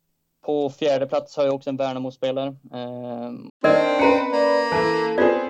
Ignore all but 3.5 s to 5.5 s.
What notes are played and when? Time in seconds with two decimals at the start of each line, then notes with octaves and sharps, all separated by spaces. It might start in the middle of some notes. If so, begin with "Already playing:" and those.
3.64 D#3 C4 D4 A#4 D5 D#5
3.99 C#4 B4 A#5 C#7
4.33 A#3 D5
4.72 E3 E4 A4 A5
5.18 B3 C4 F4 G#4 D5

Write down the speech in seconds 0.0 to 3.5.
på fjärde plats har jag också en Värnamo-spelare, eh,